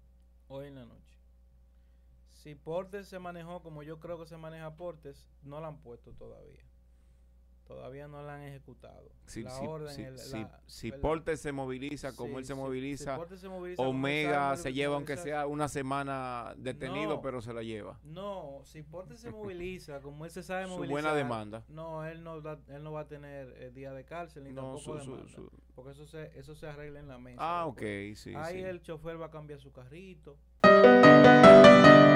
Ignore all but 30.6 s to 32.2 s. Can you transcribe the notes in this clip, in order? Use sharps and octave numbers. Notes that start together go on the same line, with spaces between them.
G3 D#5
B3
D3 D#5
B3
G3 E5
G3 D5
D3 D#5